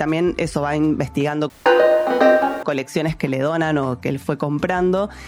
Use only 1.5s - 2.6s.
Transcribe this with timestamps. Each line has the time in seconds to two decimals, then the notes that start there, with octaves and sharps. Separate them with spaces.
1.66 F4 G4 B4 A#5
1.80 D#5
2.07 B3 C4
2.20 C4 F4 G4 D#5
2.42 C#4